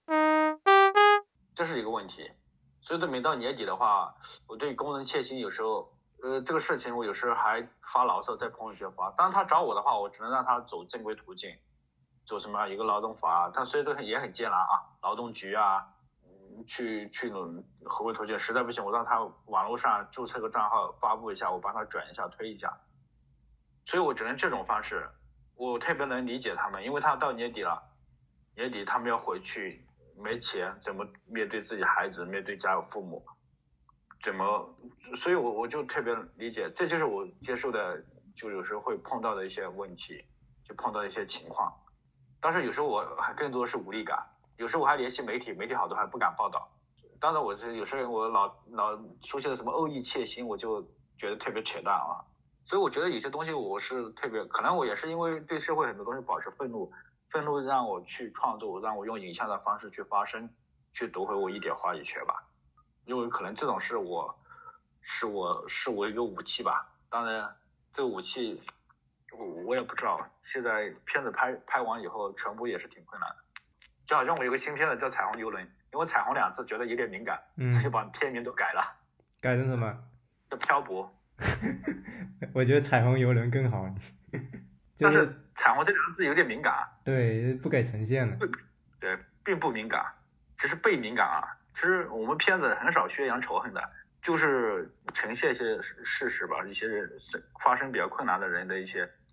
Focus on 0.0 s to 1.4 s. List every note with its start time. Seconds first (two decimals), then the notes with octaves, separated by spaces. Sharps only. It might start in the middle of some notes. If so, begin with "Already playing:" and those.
0.10 D#4
0.67 G4
0.95 G#4